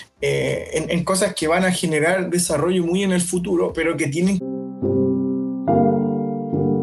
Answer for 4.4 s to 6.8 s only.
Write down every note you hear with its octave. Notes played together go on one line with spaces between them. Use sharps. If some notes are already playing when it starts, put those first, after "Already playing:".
Already playing: C3 G3 C4
C3 G3 C4
D3 G3 A#3 F5
D3 G3 A#3